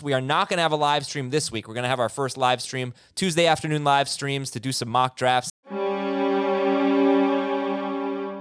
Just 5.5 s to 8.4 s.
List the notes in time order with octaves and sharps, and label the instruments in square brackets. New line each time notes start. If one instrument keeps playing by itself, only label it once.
[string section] G3 C#4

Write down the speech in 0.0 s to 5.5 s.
We are not going to have a live stream this week. We're going to have our first live stream Tuesday afternoon live streams to do some mock drafts.